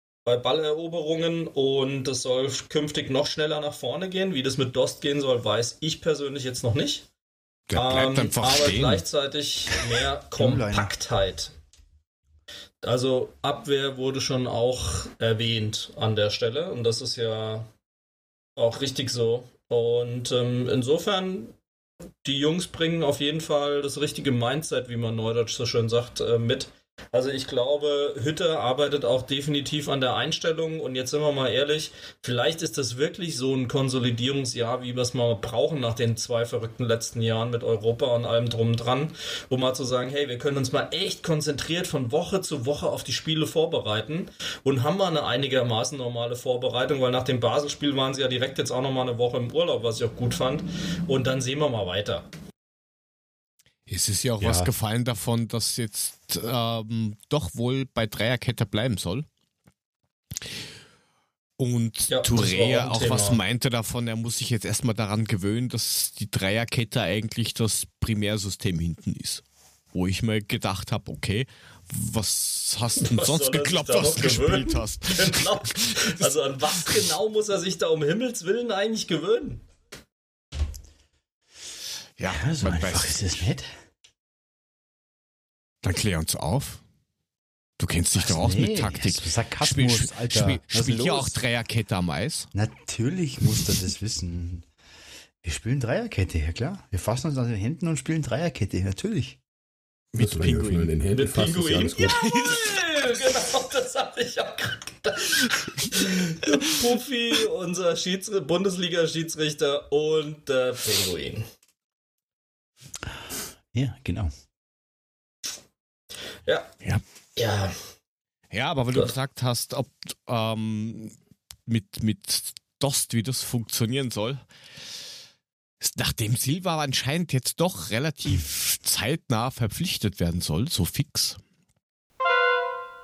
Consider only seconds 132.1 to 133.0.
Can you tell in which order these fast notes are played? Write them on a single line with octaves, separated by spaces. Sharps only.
C5 F5 B4